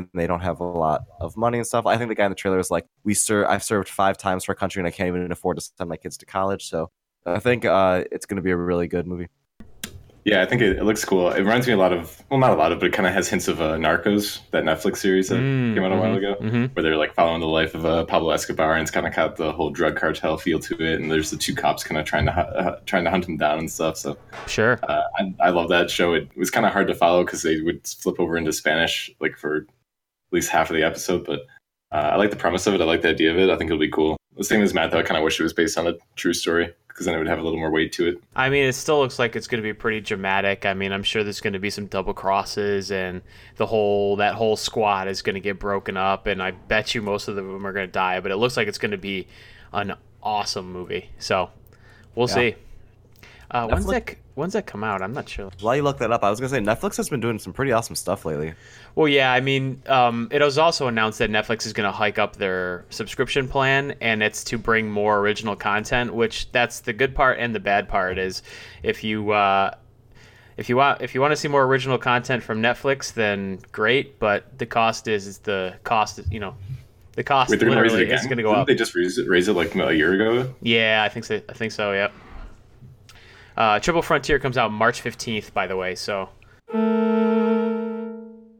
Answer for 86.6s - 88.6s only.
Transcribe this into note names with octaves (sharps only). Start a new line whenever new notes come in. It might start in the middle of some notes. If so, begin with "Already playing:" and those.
A3 A#4